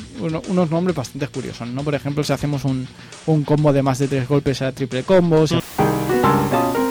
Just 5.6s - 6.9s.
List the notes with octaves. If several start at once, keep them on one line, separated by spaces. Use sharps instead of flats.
C2 D#3 G#4 G5 A#5
B3 F#4
C#2 G2 A#4 A5 C6 E6
B2 C#4 F4 A5 D#6
C4 A#4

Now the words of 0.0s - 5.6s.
uno- unos nombres bastante curiosos, ¿no? Por ejemplo, si hacemos un, un combo de más de tres golpes será triple combo, si Ujú.